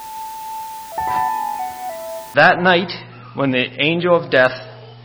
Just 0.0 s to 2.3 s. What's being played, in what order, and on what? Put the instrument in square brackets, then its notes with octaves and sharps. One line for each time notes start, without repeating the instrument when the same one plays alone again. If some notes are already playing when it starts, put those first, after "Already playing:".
Already playing: [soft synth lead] A5
E5
[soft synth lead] F#5 [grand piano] A5
[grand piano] B5
A5
[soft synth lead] G#5
F#5
E5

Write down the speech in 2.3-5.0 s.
That night, when the angel of death